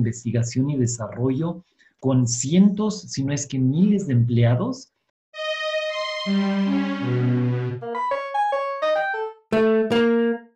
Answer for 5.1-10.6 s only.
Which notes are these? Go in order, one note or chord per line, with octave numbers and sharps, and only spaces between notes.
D#5
C6
G3
C#4
B2
B2
A#3
B5
C#5
G#5
C#5
D#5
G5
A4
A3
A#3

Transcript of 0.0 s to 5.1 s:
investigación y desarrollo con cientos, si no es que miles de empleados